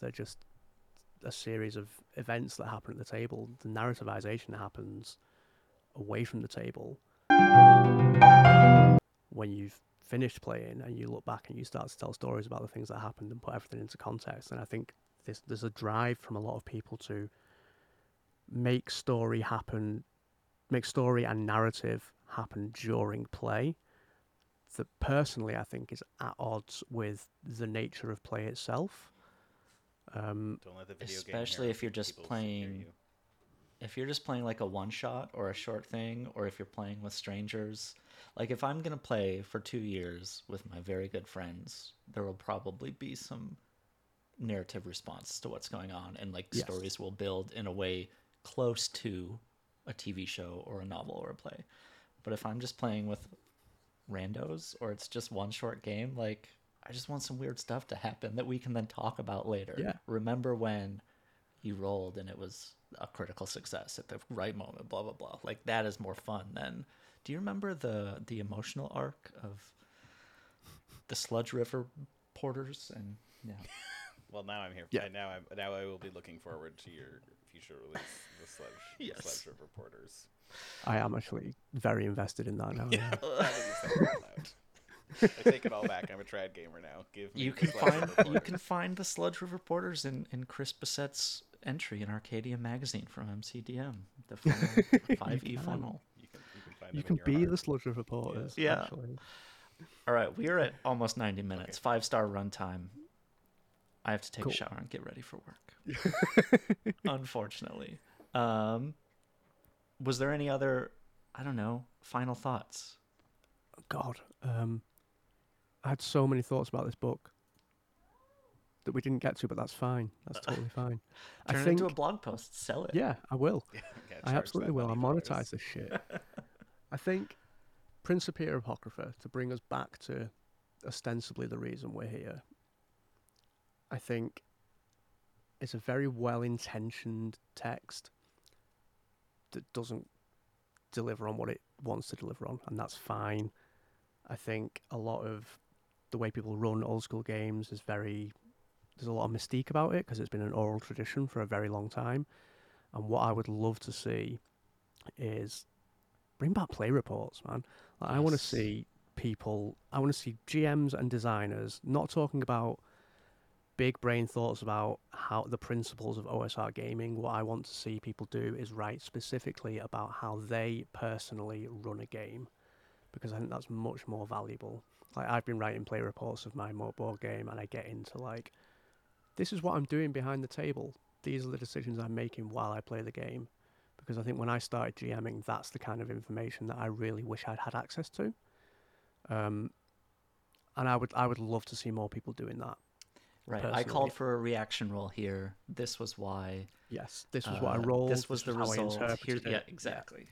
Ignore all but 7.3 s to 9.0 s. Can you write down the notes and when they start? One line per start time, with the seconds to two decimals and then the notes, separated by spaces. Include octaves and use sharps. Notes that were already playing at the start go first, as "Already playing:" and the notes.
Already playing: D4 F4 G5
7.38 G3
7.54 B2
7.69 G4
7.84 B3
7.99 C3
8.14 C3
8.22 G5
8.30 G3
8.45 F2 F5
8.60 B3
8.76 D#3